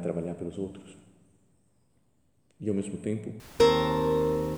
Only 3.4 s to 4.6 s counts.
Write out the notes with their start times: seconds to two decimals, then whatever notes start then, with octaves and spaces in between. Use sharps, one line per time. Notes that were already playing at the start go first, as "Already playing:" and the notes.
3.60 D#2 C4 A#4 A5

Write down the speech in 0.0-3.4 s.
trabalhar pelos outros. E ao mesmo tempo,